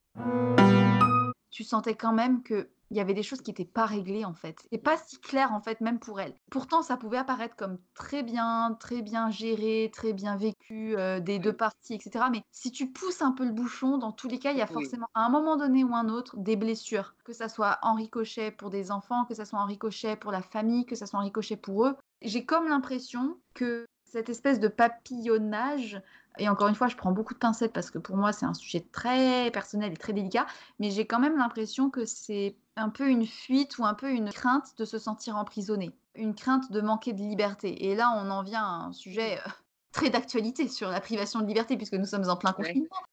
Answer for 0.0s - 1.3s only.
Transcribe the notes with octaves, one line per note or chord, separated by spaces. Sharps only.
A#2 B3
G3
D#6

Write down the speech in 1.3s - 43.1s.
tu sentais quand même que il y avait des choses qui n'étaient pas réglées en fait. Et pas si clair en fait, même pour elle. Pourtant, ça pouvait apparaître comme très bien, très bien géré, très bien vécu euh, des deux parties, etc. Mais si tu pousses un peu le bouchon, dans tous les cas, il y a forcément à un moment donné ou un autre des blessures. Que ça soit en ricochet pour des enfants, que ça soit en ricochet pour la famille, que ça soit en ricochet pour eux. J'ai comme l'impression que cette espèce de papillonnage, et encore une fois, je prends beaucoup de pincettes parce que pour moi, c'est un sujet très personnel et très délicat, mais j'ai quand même l'impression que c'est un peu une fuite ou un peu une crainte de se sentir emprisonné, une crainte de manquer de liberté. Et là, on en vient à un sujet euh, très d'actualité sur la privation de liberté, puisque nous sommes en plein confinement.